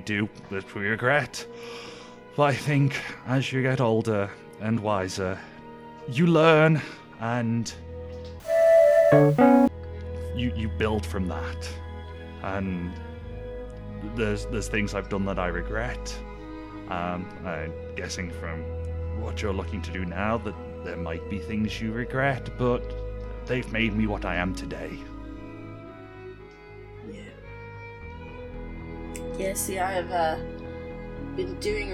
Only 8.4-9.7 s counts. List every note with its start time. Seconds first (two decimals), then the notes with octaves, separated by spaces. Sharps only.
8.44 D5 E5
9.12 D3 C#5
9.38 B3 C#4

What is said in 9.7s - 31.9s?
you you build from that. And there's there's things I've done that I regret. Um, I'm guessing from what you're looking to do now that there might be things you regret, but they've made me what I am today. Yeah, Yeah, see, I have uh, been doing